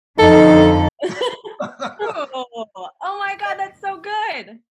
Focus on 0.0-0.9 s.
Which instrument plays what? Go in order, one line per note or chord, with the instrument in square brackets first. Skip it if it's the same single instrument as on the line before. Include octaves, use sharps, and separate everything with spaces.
[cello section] F2 D3 [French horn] D#4 [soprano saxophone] A4